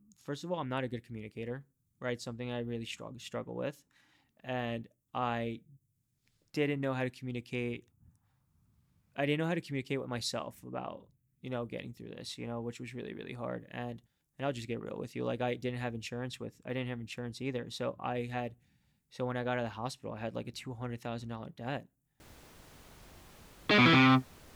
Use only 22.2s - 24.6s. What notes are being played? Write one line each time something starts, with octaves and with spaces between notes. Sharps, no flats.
G#3
B2
E3
C3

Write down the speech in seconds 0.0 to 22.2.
First of all, I'm not a good communicator, right? Something I really struggle struggle with, and I didn't know how to communicate. I didn't know how to communicate with myself about you know getting through this, you know, which was really really hard. And and I'll just get real with you. Like I didn't have insurance with. I didn't have insurance either. So I had. So when I got out of the hospital, I had like a two hundred thousand dollar debt,